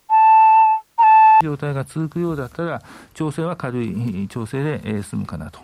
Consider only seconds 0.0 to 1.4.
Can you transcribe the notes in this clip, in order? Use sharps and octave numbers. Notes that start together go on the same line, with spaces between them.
A5
A#5
A5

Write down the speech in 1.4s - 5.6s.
状態が続くようだったら、調整は軽い。調整で済むかなと。